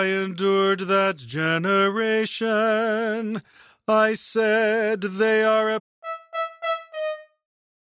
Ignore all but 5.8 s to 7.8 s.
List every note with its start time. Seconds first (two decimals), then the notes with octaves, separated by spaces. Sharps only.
6.04 E5
6.33 E5
6.63 E5
6.93 D#5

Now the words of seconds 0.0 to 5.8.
endured that generation. I said, They are a